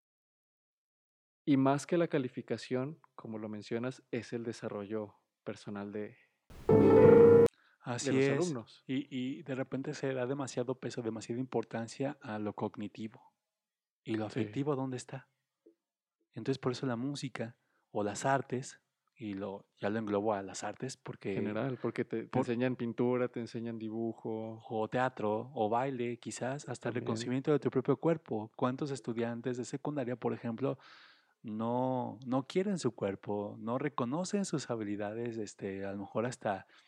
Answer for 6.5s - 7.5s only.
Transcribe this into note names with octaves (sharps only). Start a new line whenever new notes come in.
G#2 E3 A3 C#4 A4
G4
A4
B4
G#2 E3 A3 C#4 A#4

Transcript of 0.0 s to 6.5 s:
Y más que la calificación, como lo mencionas, es el desarrollo personal de,